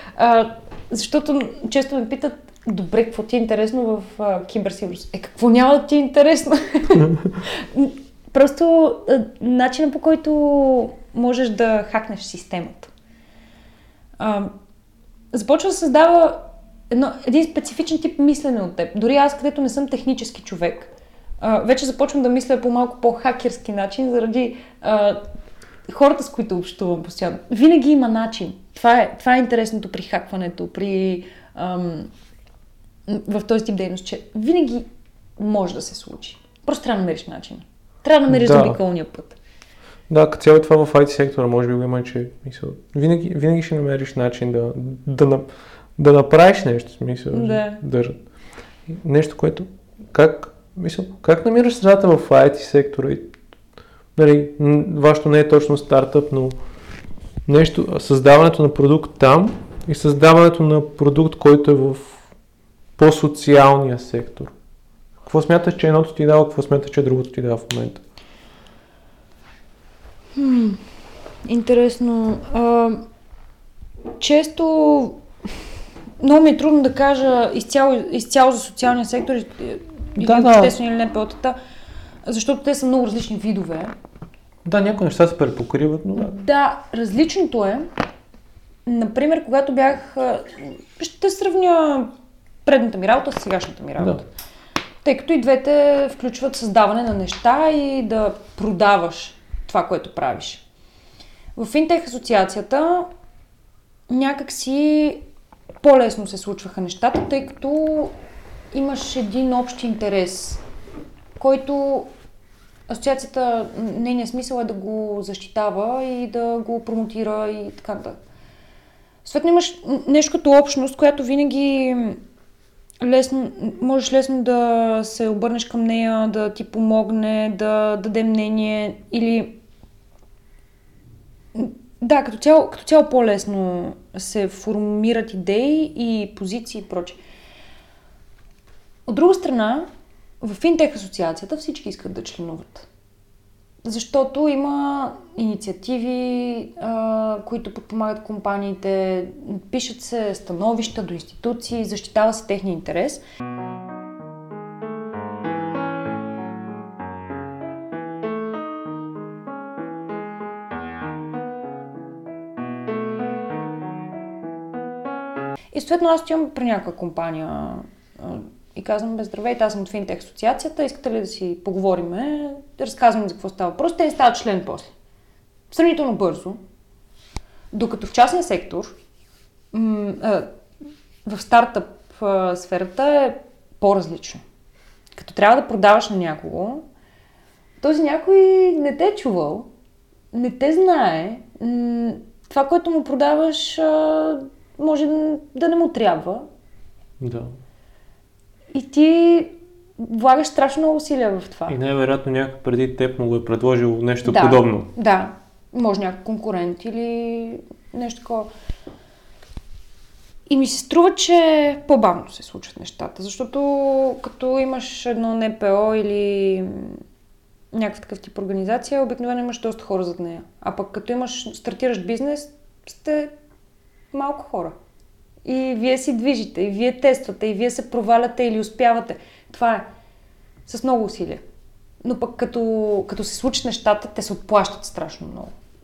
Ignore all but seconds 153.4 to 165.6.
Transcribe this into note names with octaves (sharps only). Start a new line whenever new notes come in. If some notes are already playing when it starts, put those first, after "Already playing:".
Already playing: B2
F#3
D#4
D#3
G#3
A3
G#2
E3
C#4
A2
F#3
G#3
F#2
C#3
E4
E3
A3
D#4
D#3
G#3
C#4
E3
G#3
G#3
E2
D#3
B3
C#3
E3
E4
B2
A3
B3
D#3
F#3
E4
E3
B3
C#4
C#3